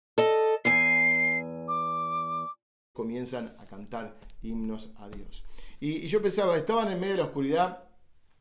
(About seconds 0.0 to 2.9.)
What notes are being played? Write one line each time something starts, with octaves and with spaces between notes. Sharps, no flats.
A4 D#5
E2 G#5 C7
D6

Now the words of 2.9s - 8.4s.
comienzan a cantar himnos a Dios. Y, yo pensaba, estaban en medio de la oscuridad,